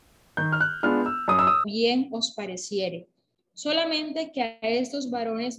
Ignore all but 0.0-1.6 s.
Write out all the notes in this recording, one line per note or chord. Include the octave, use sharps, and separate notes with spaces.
D#3 G6
F6
F#6
G#3 B3 D4 F4 F6
E6
F#2 D#6
E6
D#6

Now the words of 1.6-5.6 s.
bien os pareciere. Solamente que a estos varones